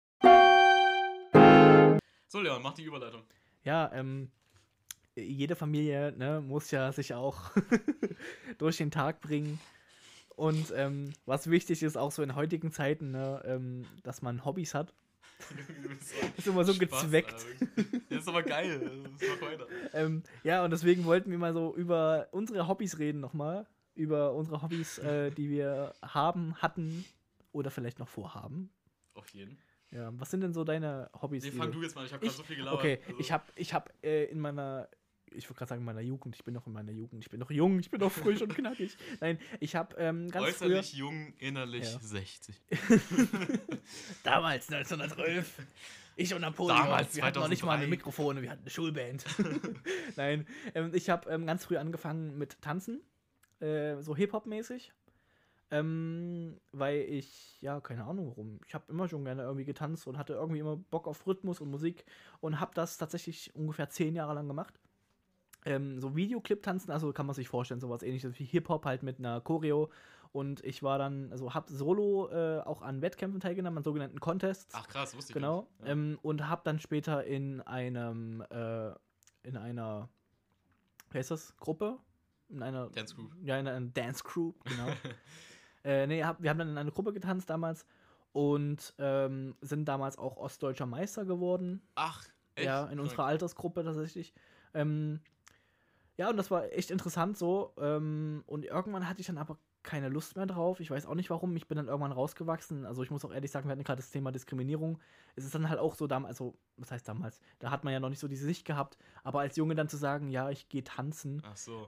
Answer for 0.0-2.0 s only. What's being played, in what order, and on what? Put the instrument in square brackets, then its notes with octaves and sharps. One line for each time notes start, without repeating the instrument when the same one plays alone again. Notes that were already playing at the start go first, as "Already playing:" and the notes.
[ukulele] F#4 F5 [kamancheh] G5
[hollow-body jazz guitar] D#3 G#3 C4 [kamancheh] F4 A4 [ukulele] G#4 G#5